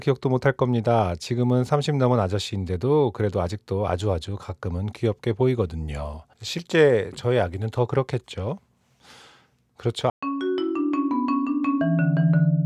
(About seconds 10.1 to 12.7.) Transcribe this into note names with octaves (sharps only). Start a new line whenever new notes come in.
C#4
F#4
E4
D4
C#4
B3
C#4
D4
C#4
E3
D3
E3
D3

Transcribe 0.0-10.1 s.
기억도 못할 겁니다. 지금은 30 넘은 아저씨인데도 그래도 아직도 아주 아주 가끔은 귀엽게 보이거든요. 실제 저희 아기는 더 그렇겠죠. 그렇죠.